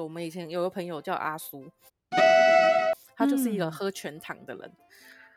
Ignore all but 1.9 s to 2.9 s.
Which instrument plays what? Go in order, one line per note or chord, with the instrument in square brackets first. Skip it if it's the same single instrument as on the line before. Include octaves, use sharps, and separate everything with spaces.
[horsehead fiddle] E5 F#5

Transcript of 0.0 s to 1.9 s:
我们以前有个朋友叫阿苏，